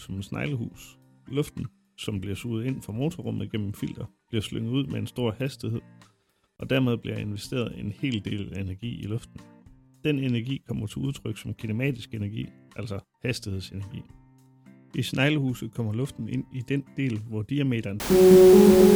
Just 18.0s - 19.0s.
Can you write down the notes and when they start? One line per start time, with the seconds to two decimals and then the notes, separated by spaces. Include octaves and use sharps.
18.10 F#3
18.31 F#3
18.53 G#3
18.67 F#3
18.80 G#3